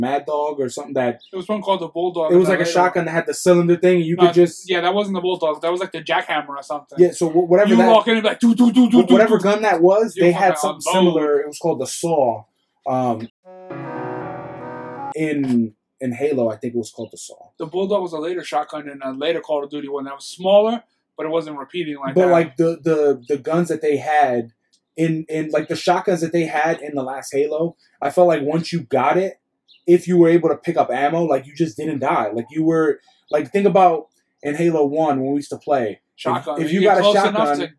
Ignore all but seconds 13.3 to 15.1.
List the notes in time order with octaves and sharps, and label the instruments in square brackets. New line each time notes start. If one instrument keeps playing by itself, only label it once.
[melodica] F#3
[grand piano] C#3 E3
[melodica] B3 D#4
[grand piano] B2 D#3
[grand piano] E2 [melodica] F#3
[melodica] B3 D#4
C#4